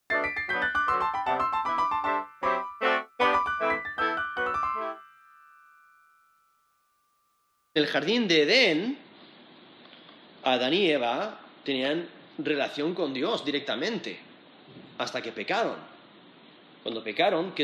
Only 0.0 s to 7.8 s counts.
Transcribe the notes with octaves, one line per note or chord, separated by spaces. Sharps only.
B2 A3 D4 A4 A6 C7
B6 D7
A6 C7
F#3 B3 D4 G6 B6
F#6 A6
D6 F#6
D3 F#3 B3 F#4 B4 C6 E6
A5 C6
G5 B5
C3 G3 B3 F#5 A5
C6 E6
A5 C6
E3 B3 E4 B4 B5 D6
B5 D6
A5 C6
G3 D4 A4 C5 E5 A5 C6
F#3 C4 G4 C5 E5 B5 D6
A3 C4 F#4 A4 D5
B3 D4 G4 B5 D6
B5 D6
D6 F#6
E3 A3 C4 E4
B6
A6
E3 B3 E4 A4 E6 G6
D6 F#6
F#3 B3 F#4 B4 F#6
E6
D6
C6 E6
A3 E4 G4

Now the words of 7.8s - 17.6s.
el jardín de Edén, Adán y Eva tenían relación con Dios directamente, hasta que pecaron. Cuando pecaron, ¿qué